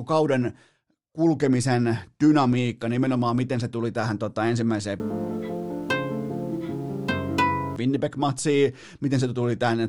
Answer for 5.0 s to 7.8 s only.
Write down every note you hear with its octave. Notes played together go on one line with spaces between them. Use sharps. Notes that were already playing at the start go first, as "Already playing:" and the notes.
Already playing: G#2 A3 D4
F3
A3
F3
D4
C#3 C5
A3
F3
E3
C#3
G3
F#2 C5
E3
B4
C#3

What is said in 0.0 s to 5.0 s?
kauden kulkemisen dynamiikka, nimenomaan miten se tuli tähän tota, ensimmäiseen